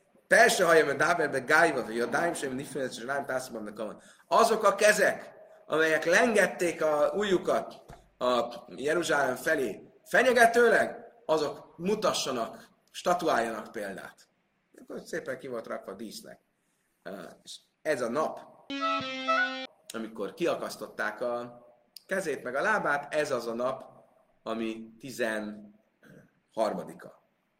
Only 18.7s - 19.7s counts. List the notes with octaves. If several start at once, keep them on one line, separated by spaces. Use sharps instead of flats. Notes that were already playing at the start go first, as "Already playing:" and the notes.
Already playing: C#4
E5
C4
E5
F#5